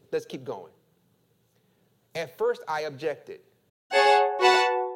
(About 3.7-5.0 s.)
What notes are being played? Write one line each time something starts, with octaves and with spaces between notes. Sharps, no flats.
G#4 C#5 F#5 A5
F#4 B4 F#5 A5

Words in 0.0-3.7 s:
Let's keep going. At first, I objected.